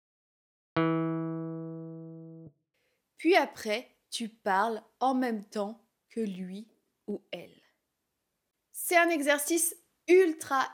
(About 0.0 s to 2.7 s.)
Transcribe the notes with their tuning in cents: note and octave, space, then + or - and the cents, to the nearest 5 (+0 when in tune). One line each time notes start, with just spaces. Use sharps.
E3 -20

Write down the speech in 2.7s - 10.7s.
puis après, tu parles en même temps que lui ou elle. C'est un exercice ultra